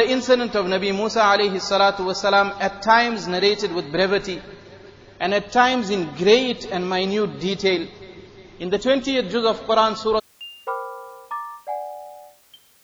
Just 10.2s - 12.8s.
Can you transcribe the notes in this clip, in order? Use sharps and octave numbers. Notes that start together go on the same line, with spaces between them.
F7
A#4 C5 G5 B5 D6 F6
A#5 D6 A6
D5 F#5 G#5
G7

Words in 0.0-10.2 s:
the incident of Nabi Musa alayhi salatu wasalam at times narrated with brevity and at times in great and minute detail. In the 20th juz of Quran, Surah